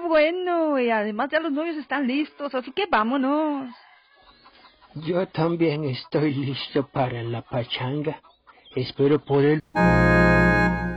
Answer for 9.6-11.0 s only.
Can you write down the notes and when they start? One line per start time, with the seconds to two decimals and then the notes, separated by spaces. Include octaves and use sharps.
9.76 B1 F3 G#3 D#4 G#5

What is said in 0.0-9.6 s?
bueno. Y además ya los novios están listos, así que vámonos. Yo también estoy listo para la pachanga. Espero poder